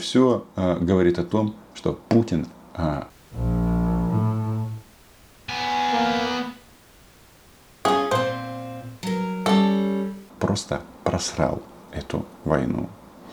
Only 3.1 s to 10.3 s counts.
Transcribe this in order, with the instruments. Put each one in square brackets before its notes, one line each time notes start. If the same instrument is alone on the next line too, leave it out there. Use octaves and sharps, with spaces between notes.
[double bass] A#1
A2
[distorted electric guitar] B3 G#5
[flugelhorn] A#3
[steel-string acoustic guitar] C#4 F4 [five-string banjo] G#4
[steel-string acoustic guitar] A#2 C4 [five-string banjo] C5
[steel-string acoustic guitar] F#3 A#4
[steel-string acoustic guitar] G3 C#4 [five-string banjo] A4